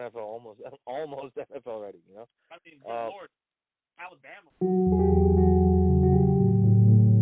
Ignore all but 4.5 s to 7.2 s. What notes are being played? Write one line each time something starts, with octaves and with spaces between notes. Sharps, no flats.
F#3 F#4
E2
G#4
G4
E2
F#3 F#4
E2
C#3
F#4
F#3 G4
A2
A2
A2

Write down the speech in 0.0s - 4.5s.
NFL almost almost NFL ready. You know. I mean, good Uh, lord, Alabama